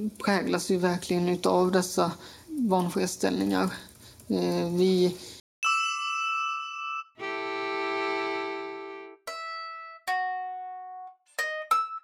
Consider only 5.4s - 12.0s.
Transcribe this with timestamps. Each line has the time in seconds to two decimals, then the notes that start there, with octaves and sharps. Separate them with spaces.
5.63 D6 E6 E7
7.19 E4 G4 A4
9.27 E5
10.08 F#4
11.39 D#5
11.71 E6